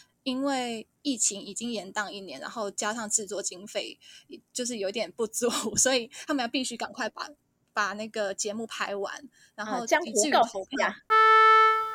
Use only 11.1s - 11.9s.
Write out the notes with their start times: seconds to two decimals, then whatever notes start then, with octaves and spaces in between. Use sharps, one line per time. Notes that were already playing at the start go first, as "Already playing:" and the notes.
11.11 A4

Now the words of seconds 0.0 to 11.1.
因为疫情已经延宕一年，然后加上制作经费就是有点不足， 所以他们要必须赶快把把那个节目拍完，然后以至于投票。